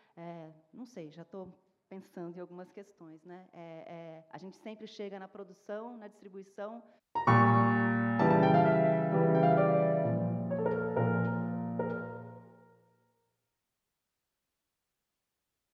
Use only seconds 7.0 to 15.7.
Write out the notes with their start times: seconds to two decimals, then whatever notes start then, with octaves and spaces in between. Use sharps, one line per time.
7.15 A#5
7.27 A#2 G3 C#6
8.19 C#3 E3 G3 A5
8.30 A5
8.43 G5
8.54 F5
8.66 E5
9.12 C#3 E3 G3
9.34 G5
9.43 F5
9.51 E5
9.57 D5
10.04 A#2 F3
10.50 C#5
10.58 A4
10.66 A#4
10.81 A4
10.96 A#2 F3 A#4
11.79 A#4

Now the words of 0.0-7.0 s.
é, não sei, já estou pensando em algumas questões. Né? É, é, a gente sempre chega na produção, na distribuição,